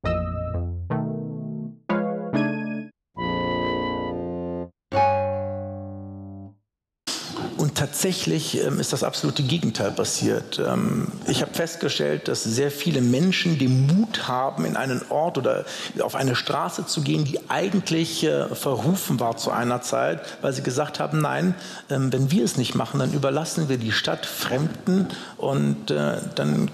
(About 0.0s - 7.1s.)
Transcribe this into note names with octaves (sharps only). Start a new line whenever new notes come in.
A1 F2 A#2 D#5 E6
F2
B2 D#3 A3
F3 G#3 B4 C#5 F5
C#3 A3 D4 D#4 G#6 D#7
A#1 F2 F3 B5
G2 C#5 F#5 G#5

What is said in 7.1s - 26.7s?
Und tatsächlich ähm, ist das absolute Gegenteil passiert. Ähm, ich habe festgestellt, dass sehr viele Menschen den Mut haben, in einen Ort oder auf eine Straße zu gehen, die eigentlich äh, verrufen war zu einer Zeit, weil sie gesagt haben, nein, ähm, wenn wir es nicht machen, dann überlassen wir die Stadt Fremden und äh, dann